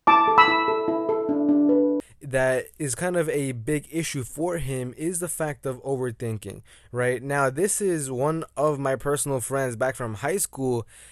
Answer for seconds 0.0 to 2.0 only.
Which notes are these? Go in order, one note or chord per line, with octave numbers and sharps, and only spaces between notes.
E4 A5 D6
A4
B5 E6
E4
A4
E4
A4
D4
D4
B4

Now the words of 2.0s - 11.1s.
that is kind of a big issue for him is the fact of overthinking, right? Now, this is one of my personal friends back from high school.